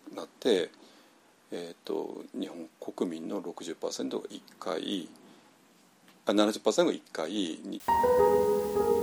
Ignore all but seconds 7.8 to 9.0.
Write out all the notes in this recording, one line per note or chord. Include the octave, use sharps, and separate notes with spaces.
A#5
B4
G#4
G#4
A#4